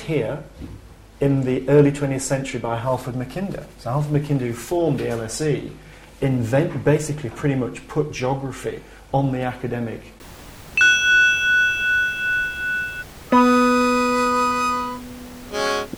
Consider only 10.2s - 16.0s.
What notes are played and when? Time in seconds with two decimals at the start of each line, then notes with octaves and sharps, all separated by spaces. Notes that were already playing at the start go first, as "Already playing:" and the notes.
10.77 F#6 E7
13.32 B3 B4 D#6
15.51 G#3 C#4 F#4